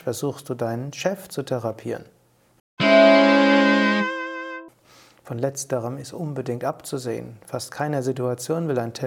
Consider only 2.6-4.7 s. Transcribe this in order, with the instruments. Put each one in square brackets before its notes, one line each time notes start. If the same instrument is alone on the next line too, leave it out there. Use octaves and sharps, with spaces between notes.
[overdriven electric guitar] G#3 [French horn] C#4 [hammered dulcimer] E4 E5 [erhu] C5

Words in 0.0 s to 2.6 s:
versuchst du deinen Chef zu therapieren?